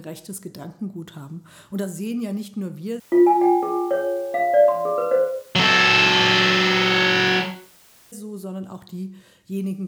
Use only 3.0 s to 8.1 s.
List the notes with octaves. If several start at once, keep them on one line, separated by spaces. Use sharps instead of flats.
F4
G#5
G5
G#4
C#5
F5
D5
C6
G#4
B4
C5
F#3 A4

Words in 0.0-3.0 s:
rechtes Gedankengut haben. Und das sehen ja nicht nur wir